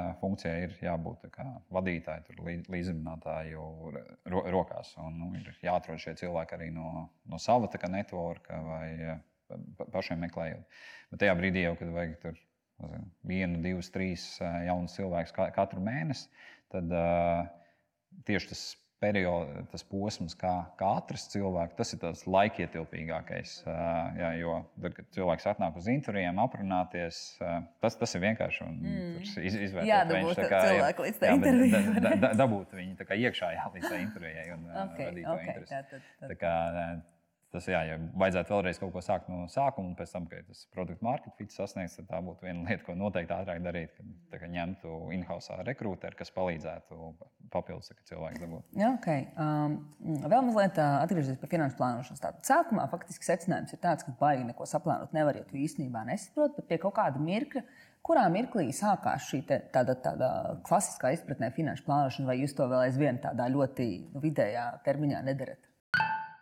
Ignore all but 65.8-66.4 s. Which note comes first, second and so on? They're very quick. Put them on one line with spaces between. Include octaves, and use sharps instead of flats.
F#6 G6 A5